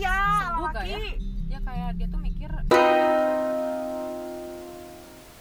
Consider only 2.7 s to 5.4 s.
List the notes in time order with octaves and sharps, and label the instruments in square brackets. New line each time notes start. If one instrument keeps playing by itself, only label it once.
[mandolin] C4 D#4 [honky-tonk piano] F4 [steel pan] B4 [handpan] D#5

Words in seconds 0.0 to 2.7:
Gak laki ya? ya kayak dia tuh mikir